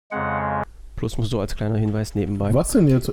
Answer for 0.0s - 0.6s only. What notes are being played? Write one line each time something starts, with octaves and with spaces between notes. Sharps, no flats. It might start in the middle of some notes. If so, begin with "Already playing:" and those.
F2 C#3 G#3 F#5